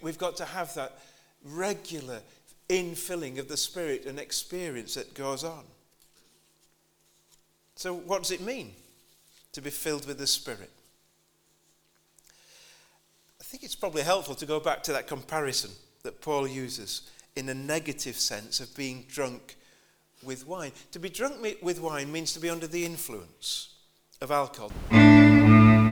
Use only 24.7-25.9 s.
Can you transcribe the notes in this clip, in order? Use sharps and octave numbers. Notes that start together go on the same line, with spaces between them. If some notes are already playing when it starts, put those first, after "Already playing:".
A2 D4
A2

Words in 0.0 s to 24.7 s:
we've got to have that regular infilling of the Spirit and experience that goes on. So, what does it mean to be filled with the Spirit? I think it's probably helpful to go back to that comparison that Paul uses in a negative sense of being drunk with wine. To be drunk with wine means to be under the influence of alcohol,